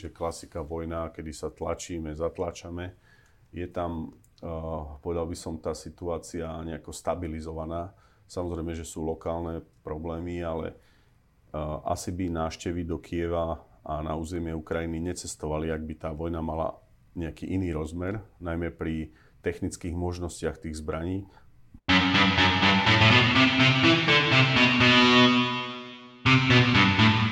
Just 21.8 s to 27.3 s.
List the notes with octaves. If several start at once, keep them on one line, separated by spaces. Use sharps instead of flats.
F#2
G2
F#2
G2
A2
A2
B2
C3
C3
E3
D3
C3
B2
B2
C3
B2
G2
A2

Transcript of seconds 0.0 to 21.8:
že klasika vojna, kedy sa tlačíme, zatlačame. Je tam povedal by som, tá situácia nejako stabilizovaná. Samozrejme, že sú lokálne problémy, ale asi by návštevy do Kieva a na územie Ukrajiny necestovali, ak by tá vojna mala nejaký iný rozmer, najmä pri technických možnostiach tých zbraní.